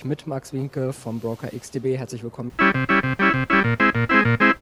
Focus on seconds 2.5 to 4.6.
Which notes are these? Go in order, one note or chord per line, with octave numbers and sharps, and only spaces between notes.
G3 C#4 E4
C3
G3 C#4 E4
C3
G3 C#4 E4
C3
G3 C#4 E4
A#2
G#3 C4 E4
A#2
G#3 C4 E4
A#2
G#3 C4 E4